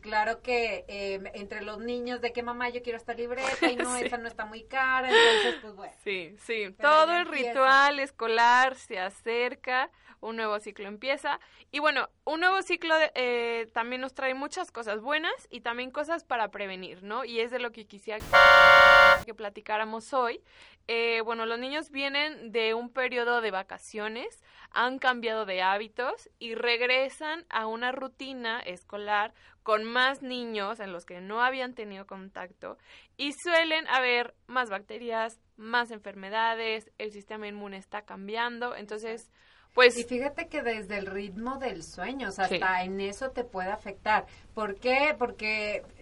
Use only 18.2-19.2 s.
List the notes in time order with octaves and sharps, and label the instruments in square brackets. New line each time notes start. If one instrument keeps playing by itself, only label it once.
[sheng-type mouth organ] C#5 D5 F5 F#5 A#5 C6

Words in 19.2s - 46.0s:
que platicáramos hoy. Eh, bueno, los niños vienen de un periodo de vacaciones, han cambiado de hábitos y regresan a una rutina escolar con más niños en los que no habían tenido contacto y suelen haber más bacterias, más enfermedades, el sistema inmune está cambiando, entonces, pues... Y fíjate que desde el ritmo del sueño, o sea, Sí. hasta en eso te puede afectar. ¿Por qué? Porque,